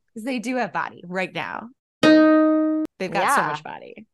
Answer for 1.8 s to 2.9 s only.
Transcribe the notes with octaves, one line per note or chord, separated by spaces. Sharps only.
D#4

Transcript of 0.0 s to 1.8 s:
Because they do have body right now.